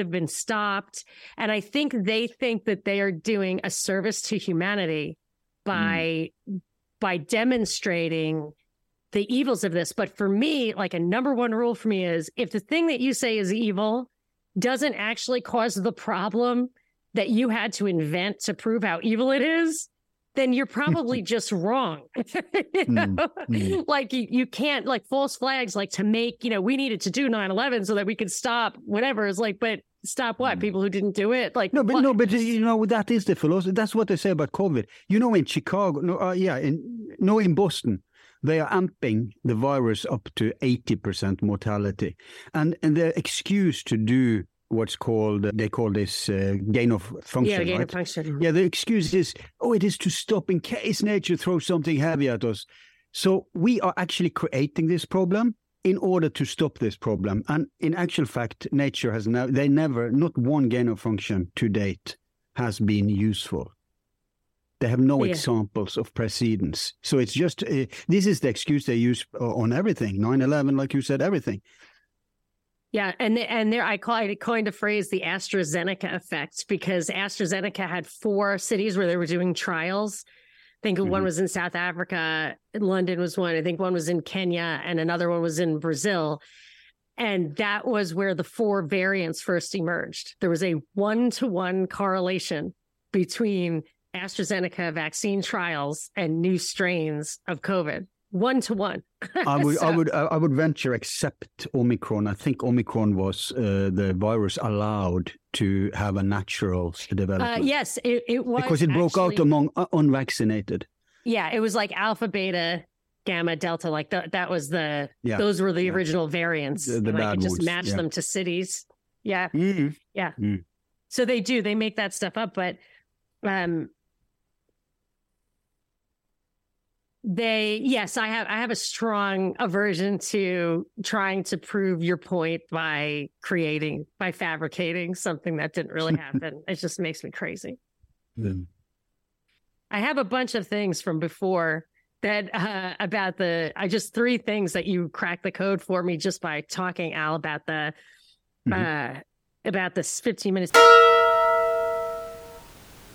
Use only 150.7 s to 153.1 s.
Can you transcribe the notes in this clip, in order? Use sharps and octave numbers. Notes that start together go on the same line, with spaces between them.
A#4 E5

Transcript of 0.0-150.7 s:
have been stopped. And I think they think that they are doing a service to humanity by, hmm. by demonstrating the evils of this. But for me, like a number one rule for me is if the thing that you say is evil doesn't actually cause the problem that you had to invent to prove how evil it is, then you're probably just wrong. you know? mm. Like you, you can't like false flags, like to make, you know, we needed to do 9 11 so that we could stop whatever. Is like, but stop what? People who didn't do it? Like, No, but what? no, but you know that is the philosophy. That's what they say about COVID. You know, in Chicago, no, uh, yeah, in no, in Boston, they are amping the virus up to eighty percent mortality, and and the excuse to do what's called they call this uh, gain of function. yeah, gain right? of function. Yeah, the excuse is, oh, it is to stop in case nature throws something heavy at us. So we are actually creating this problem in order to stop this problem. And in actual fact, nature has now, they never, not one gain of function to date has been useful. They have no Yeah. examples of precedence. So it's just, uh, this is the excuse they use uh, on everything. 9 11, like you said, everything. Yeah, and and there I call I coined a phrase the AstraZeneca effect because AstraZeneca had four cities where they were doing trials. I think one Mhm. was in South Africa, London was one. I think one was in Kenya, and another one was in Brazil. And that was where the four variants first emerged. There was a one to one correlation between AstraZeneca vaccine trials and new strains of COVID. One to one. I would, I would, I would venture except Omicron. I think Omicron was uh, the virus allowed to have a natural Uh, development. yes, it, it was because it broke out among uh, unvaccinated. Yeah, it was like alpha, beta, gamma, delta. Like th- that was the Yeah. those were the Yeah. original variants. The- the and I could just match yeah. them to cities. Yeah, Mm. so they do. They make that stuff up, but um, they yes, I have I have a strong aversion to trying to prove your point by creating by fabricating something that didn't really happen. it just makes me crazy. I have a bunch of things from before that uh, about the I just three things that you cracked the code for me just by talking Al about the uh about the 15 minute